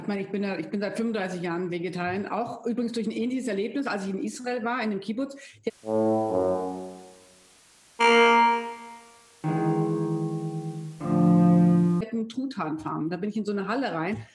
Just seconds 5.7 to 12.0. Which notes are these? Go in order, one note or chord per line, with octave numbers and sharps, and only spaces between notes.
A2
F#2
A#3
D#3 E3 G#3
A2 D3 F3